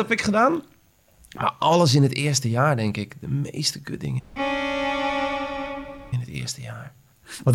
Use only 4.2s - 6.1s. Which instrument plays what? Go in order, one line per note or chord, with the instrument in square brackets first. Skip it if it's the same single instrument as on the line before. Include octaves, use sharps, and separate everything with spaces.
[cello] C#4 D4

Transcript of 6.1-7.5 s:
in het eerste jaar. Wat